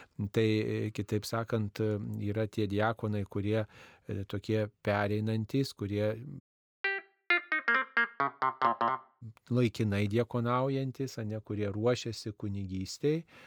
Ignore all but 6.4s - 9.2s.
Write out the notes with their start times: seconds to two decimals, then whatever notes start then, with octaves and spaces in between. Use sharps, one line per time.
6.84 G4
7.30 F4
7.52 D#4
7.68 A#3
7.75 C4
7.97 A#3
8.20 C#3
8.42 C3
8.62 C3
8.65 A#2
8.81 A#2
8.88 C3